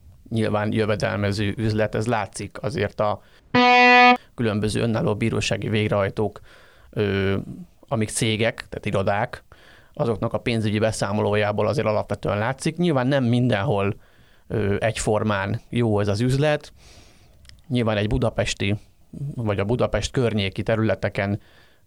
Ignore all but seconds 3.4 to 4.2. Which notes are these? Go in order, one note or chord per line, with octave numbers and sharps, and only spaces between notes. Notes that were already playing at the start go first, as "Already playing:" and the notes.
B3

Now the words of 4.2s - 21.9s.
különböző önálló bírósági végrehajtók, amik cégek, tehát irodák, azoknak a pénzügyi beszámolójából azért alapvetően látszik. Nyilván nem mindenhol egyformán jó ez az üzlet. Nyilván egy budapesti, vagy a Budapest környéki területeken